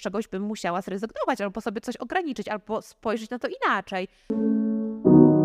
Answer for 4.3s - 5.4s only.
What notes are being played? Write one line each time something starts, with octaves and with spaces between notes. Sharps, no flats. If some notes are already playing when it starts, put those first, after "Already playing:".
Already playing: A3 C#4
D#3 F#3 B3 D#4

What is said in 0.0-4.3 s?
z czegoś bym musiała zrezygnować, albo sobie coś ograniczyć, albo spojrzeć na to inaczej.